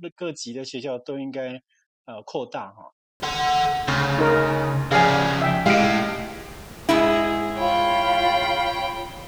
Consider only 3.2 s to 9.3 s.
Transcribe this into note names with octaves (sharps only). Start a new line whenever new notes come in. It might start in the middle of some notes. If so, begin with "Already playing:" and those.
A4 F#5
D2 C#3
D#4 A#4
C#3 F3 G#4 D5 F5 G#5
E5 G5
A2 G#3 G4 F5 D7
G#2 G#3 E4 G#4
F4 C#5 G5 B5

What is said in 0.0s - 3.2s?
各级的学校都应该呃扩大哈。